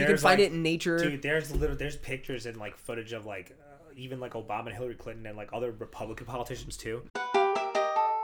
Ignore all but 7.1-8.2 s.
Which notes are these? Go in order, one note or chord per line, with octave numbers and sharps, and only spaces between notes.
B4 F#5
G4 F5
A#4 E5
G4 D#5
A4